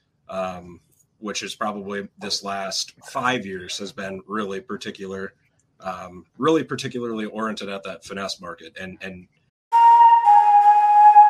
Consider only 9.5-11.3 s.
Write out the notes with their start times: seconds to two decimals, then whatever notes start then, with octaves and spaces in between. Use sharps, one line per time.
9.73 A#5
10.25 G#5
10.61 G#5